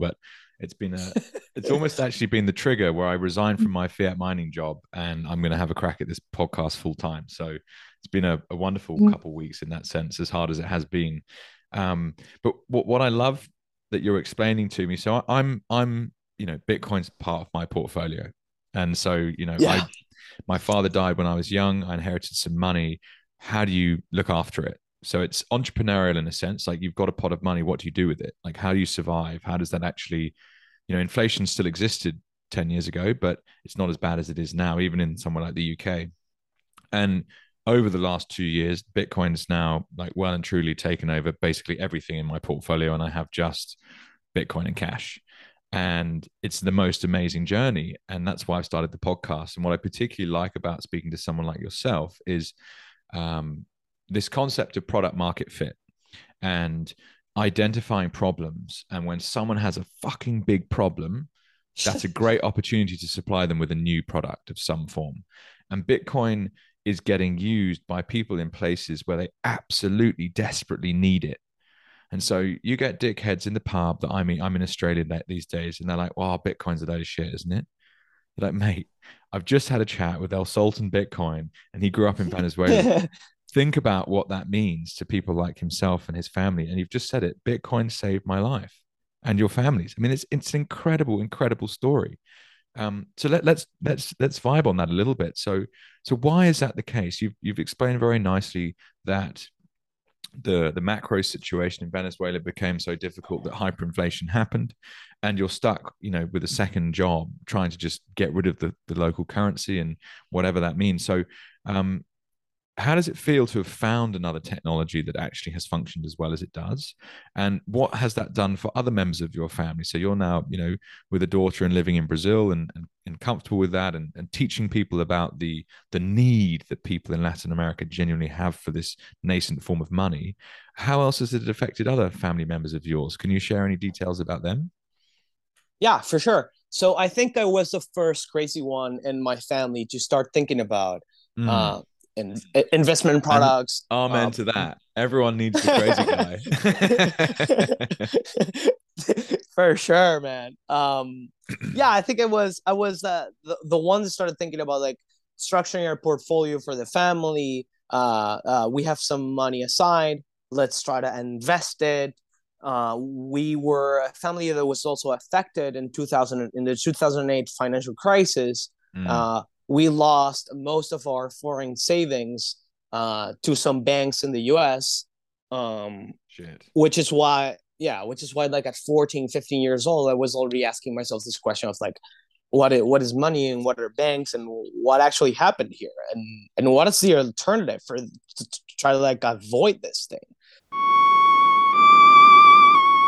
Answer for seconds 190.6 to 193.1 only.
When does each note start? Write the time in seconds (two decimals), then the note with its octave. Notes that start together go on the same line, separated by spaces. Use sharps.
190.77 C#6
191.75 D6
192.74 C#6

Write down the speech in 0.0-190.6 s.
But it's been a, it's almost actually been the trigger where I resigned from my fiat mining job, and I'm going to have a crack at this podcast full time. So, it's been a, a wonderful mm. couple weeks in that sense, as hard as it has been. Um, but what what I love that you're explaining to me, so I, I'm I'm you know Bitcoin's part of my portfolio and so, you know, yeah. I, my father died when I was young. I inherited some money. How do you look after it? So it's entrepreneurial in a sense. Like you've got a pot of money. What do you do with it? Like how do you survive? How does that actually, you know, inflation still existed 10 years ago, but it's not as bad as it is now, even in somewhere like the UK. And over the last two years, Bitcoin's now like well and truly taken over basically everything in my portfolio. And I have just Bitcoin and cash and it's the most amazing journey. And that's why i've started the podcast. And what i particularly like about speaking to someone like yourself is um, this concept of product market fit and identifying problems. And when someone has a fucking big problem that's a great opportunity to supply them with a new product of some form. And bitcoin is getting used by people in places where they absolutely desperately need it and so you get dickheads in the pub that I mean, I'm in Australia these days, and they're like, "Wow, Bitcoin's a load of shit, isn't it?" You're like, mate, I've just had a chat with El Sultan Bitcoin, and he grew up in Venezuela. Think about what that means to people like himself and his family. And you've just said it: Bitcoin saved my life and your families. I mean, it's it's an incredible, incredible story. Um, so let, let's let's let's vibe on that a little bit. So so why is that the case? You've you've explained very nicely that the the macro situation in Venezuela became so difficult that hyperinflation happened, and you're stuck, you know, with a second job trying to just get rid of the the local currency and whatever that means. So, um, how does it feel to have found another technology that actually has functioned as well as it does? And what has that done for other members of your family? So you're now you know with a daughter and living in brazil and, and, and comfortable with that and, and teaching people about the the need that people in latin america genuinely have for this nascent form of money. How else has it affected other family members of yours? Can you share any details about them? Yeah for sure. So i think i was the first crazy one in my family to start thinking about mm. uh, in, investment products. And amen um, to that. Everyone needs the crazy guy. For sure, man. Um, yeah, I think it was I was uh, the the one that started thinking about like structuring our portfolio for the family. Uh, uh, we have some money aside. Let's try to invest it. Uh, we were a family that was also affected in 2000 in the 2008 financial crisis. Mm. Uh, we lost most of our foreign savings uh, to some banks in the US. Um, Shit. Which is why, yeah, which is why, like at 14, 15 years old, I was already asking myself this question of like, what is, what is money and what are banks and what actually happened here and and what is the alternative for to, to try to like avoid this thing